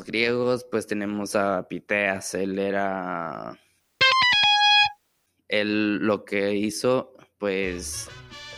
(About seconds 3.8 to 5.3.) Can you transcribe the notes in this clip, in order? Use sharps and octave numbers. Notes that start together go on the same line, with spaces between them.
C5
C6
B5
G#5
G#5